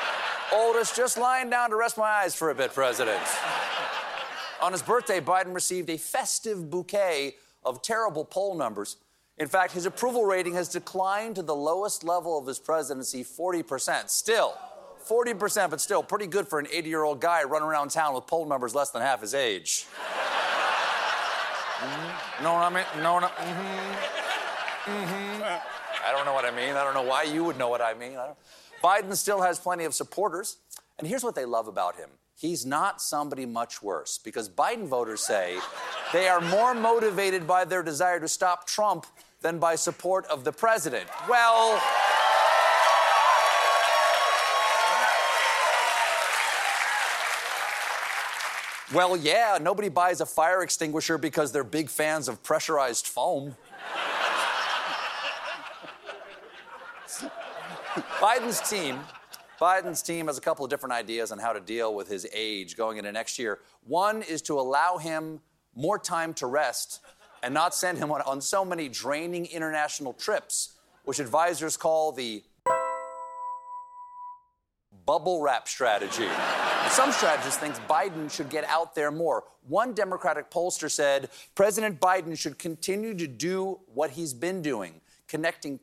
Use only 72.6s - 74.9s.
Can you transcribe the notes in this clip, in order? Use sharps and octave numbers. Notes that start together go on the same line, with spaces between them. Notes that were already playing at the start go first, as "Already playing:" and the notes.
C5 E5 B5